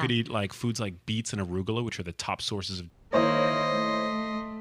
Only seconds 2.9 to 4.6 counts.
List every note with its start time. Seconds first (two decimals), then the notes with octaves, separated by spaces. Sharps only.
3.13 D#3 A#3 E4 C5 C#5 D#5 C6
3.73 A3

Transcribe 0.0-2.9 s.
you could eat like foods like beets and arugula, which are the top sources of